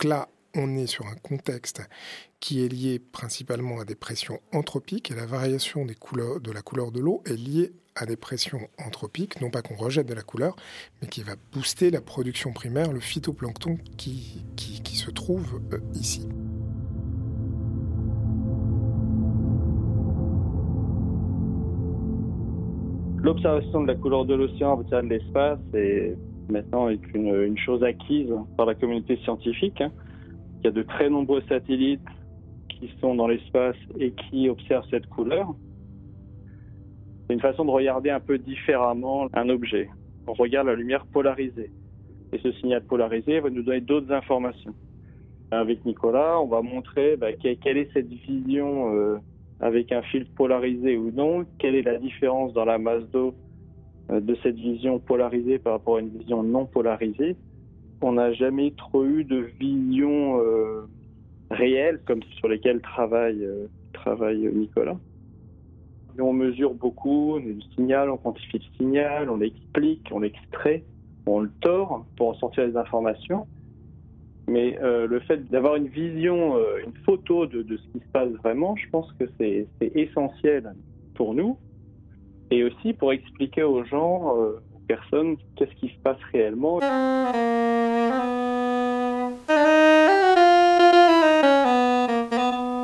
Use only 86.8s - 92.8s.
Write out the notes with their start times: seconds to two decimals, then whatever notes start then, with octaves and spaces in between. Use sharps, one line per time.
86.81 C#4
86.90 C4
87.25 B3
87.33 A#3
88.11 C4
88.19 B3
89.49 D#4
89.57 D4
89.65 D#4
90.08 G4
90.22 F#4
90.36 F4
90.79 F4
90.93 F4
91.08 E4
91.22 D#4
91.43 C#4
91.65 B3
92.08 A#3
92.31 A#3
92.38 B3
92.52 B3